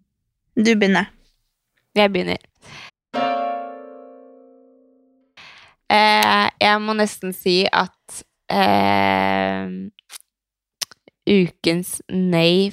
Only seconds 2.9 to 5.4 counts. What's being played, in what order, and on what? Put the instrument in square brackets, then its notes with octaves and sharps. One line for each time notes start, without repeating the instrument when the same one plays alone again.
[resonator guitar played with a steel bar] A#3 C4 A4 C#5 D5 F5